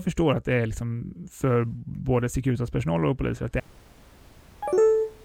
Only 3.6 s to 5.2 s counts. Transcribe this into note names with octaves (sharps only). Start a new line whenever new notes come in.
G#5
D5
F#4
A4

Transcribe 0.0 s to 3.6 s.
förstår att det är liksom för både Securitas-personal och poliser att det